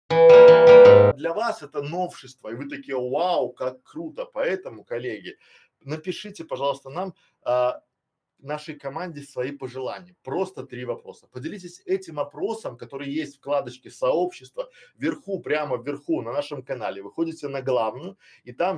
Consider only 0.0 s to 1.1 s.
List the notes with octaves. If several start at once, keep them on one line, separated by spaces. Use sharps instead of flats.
E3
G3 A#3
E3
G3 A#3
G#2